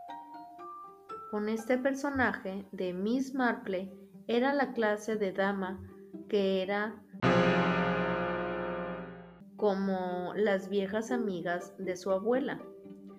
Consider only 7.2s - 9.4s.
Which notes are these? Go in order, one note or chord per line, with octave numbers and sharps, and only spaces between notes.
B1 C3 F3 G#4